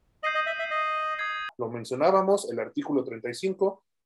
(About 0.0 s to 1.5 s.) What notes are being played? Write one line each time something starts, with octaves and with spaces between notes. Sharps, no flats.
D#5 G6 C7 D#7 F#7
D#5
E5
E5
D#5
D#6 G#6 C7